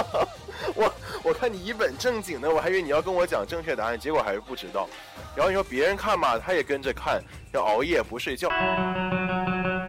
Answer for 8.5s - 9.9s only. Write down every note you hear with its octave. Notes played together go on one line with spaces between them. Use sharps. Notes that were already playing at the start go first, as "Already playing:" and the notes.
Already playing: E4 F#4
F#3
F#3
F#3
F#3
F#3
F#3
F#3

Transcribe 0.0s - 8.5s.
我我看你一本正经的，我还以为你要跟我讲正确答案，结果还是不知道。然后你说别人看嘛，他也跟着看，要熬夜不睡觉。